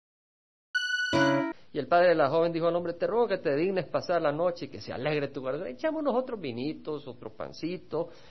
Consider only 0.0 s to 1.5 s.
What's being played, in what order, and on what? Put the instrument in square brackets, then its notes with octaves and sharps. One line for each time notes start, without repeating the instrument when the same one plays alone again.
[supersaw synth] F#6
[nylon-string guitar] C#3 D4 [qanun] E4 A#4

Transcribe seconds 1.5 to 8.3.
Y el padre de la joven dijo al hombre, te ruego que te dignes pasar la noche y que se alegre tu corazón. Echámonos otros vinitos, otro pancito,